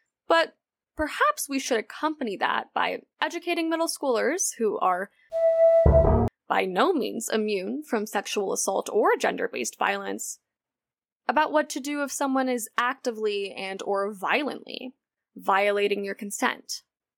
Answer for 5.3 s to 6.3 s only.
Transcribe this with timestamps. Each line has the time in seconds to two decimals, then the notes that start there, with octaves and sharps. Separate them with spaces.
5.33 E5
5.85 C#2
6.03 D1 A#3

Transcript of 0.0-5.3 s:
but perhaps we should accompany that by educating middle schoolers who are